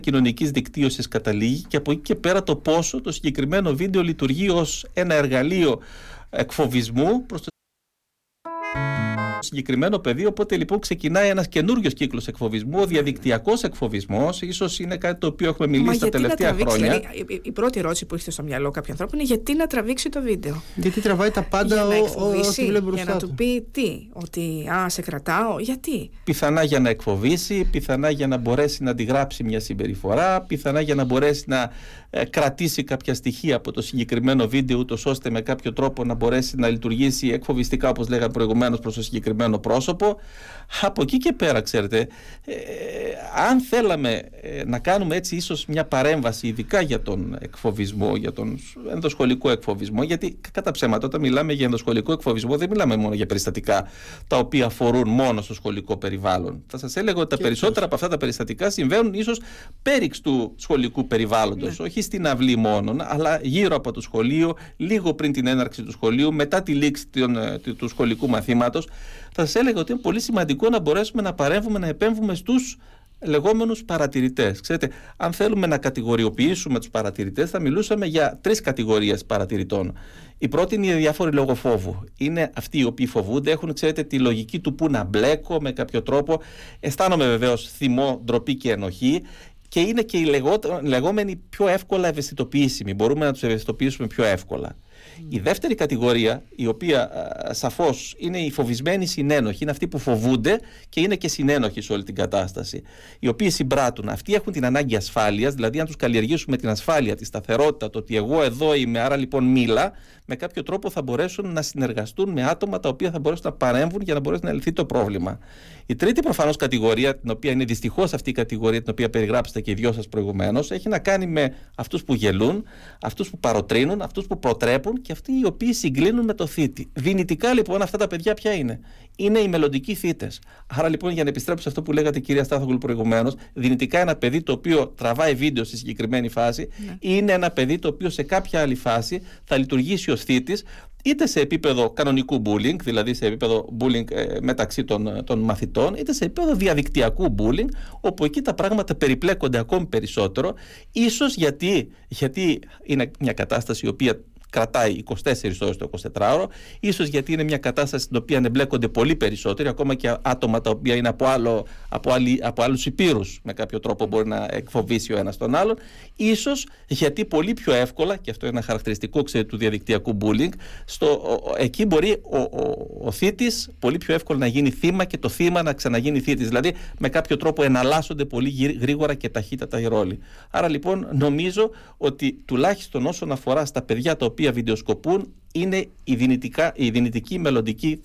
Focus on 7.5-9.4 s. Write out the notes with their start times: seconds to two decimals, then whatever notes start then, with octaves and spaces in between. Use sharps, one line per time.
8.45 E4
8.62 G#4
8.75 C#3 A3 C#4
8.96 A2
9.17 G#3 C5